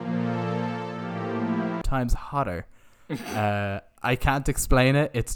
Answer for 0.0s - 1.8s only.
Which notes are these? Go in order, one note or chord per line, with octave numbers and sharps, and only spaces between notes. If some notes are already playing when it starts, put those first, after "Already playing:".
Already playing: A#2 F3 A#3
A4
A2 F3 A#3 G4
E4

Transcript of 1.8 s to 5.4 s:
times hotter uh, i can't explain it it's